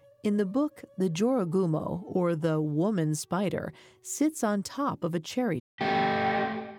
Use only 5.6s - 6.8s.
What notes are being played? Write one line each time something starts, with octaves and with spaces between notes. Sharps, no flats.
A3 G4